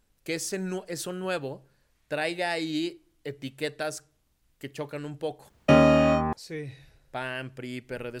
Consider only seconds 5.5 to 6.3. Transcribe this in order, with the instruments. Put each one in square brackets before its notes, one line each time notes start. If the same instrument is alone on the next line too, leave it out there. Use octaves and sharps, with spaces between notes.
[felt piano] D#2 [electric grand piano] C#4 [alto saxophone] D#5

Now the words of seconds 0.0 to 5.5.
que ese nu- eso nuevo traiga ahí etiquetas que chocan un poco.